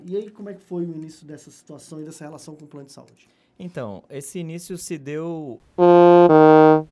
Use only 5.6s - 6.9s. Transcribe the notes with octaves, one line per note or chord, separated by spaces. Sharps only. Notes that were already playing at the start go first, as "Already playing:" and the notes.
F3
D#3